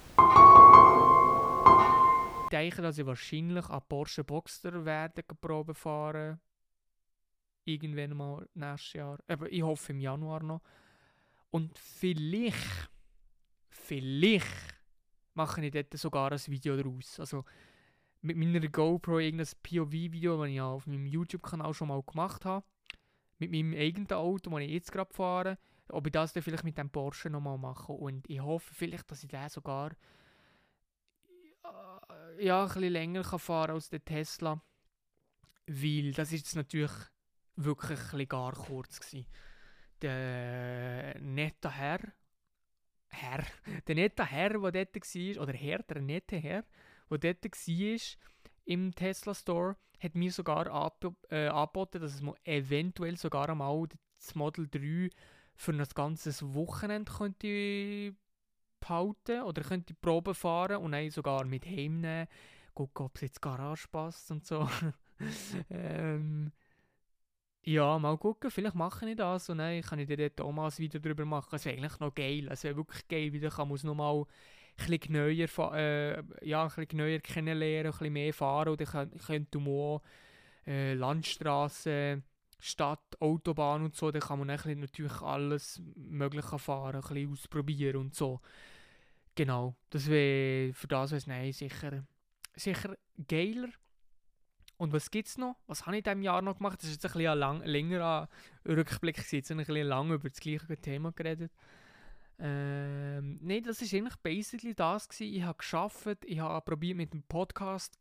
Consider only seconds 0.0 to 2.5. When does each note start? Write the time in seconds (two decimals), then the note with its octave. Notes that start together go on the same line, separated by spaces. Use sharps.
0.19 C6
0.36 C#6
0.56 C#6
0.73 C6
1.66 C6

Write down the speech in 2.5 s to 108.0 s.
denke, dass ich wahrscheinlich an Porsche Boxster werde Probe fahren Irgendwann mal nächstes Jahr. Aber ich hoffe im Januar noch. Und vielleicht, vielleicht mache ich dort sogar ein Video daraus. Also mit meiner GoPro irgendein POV-Video, das ich auf meinem YouTube-Kanal schon mal gemacht habe. Mit meinem eigenen Auto, das ich jetzt gerade fahre. Ob ich das dann vielleicht mit dem Porsche nochmal mache. Und ich hoffe vielleicht, dass ich den sogar ja, ein bisschen länger kann fahren als der Tesla. Weil das ist natürlich wirklich gar kurz. Gewesen. Der nette Herr, Herr, der nette Herr, der dort war, oder Herr, der nette Herr, der dort war, im Tesla Store, hat mir sogar äh, angeboten, dass es eventuell sogar einmal das Model 3 für ein ganzes Wochenende könnte behalten oder könnte Probe fahren und dann sogar mit heimnehmen, gucken, ob es jetzt Garage passt und so. ähm, ja, mal gucken, vielleicht mache ich das und dann kann ich dir ein Video darüber machen. Es wäre eigentlich noch geil, es wäre wirklich geil, weil kann man es nochmal ein bisschen neuer, äh, ja, ein bisschen neuer kennenlernen, ein bisschen mehr fahren und dann könnte man auch äh, Landstraße, Stadt, Autobahn und so, dann kann man natürlich alles Mögliche fahren, ein bisschen ausprobieren und so. Genau, das wäre für das wäre es sicher, sicher geiler. Und was gibt es noch? Was habe ich in diesem Jahr noch gemacht? Das ist jetzt ein bisschen ein lang, längerer Rückblick. Ich jetzt ein bisschen lang über das gleiche Thema geredet. Ähm, Nein, das war eigentlich basically das. Gewesen. Ich habe geschafft, ich habe probiert mit dem Podcast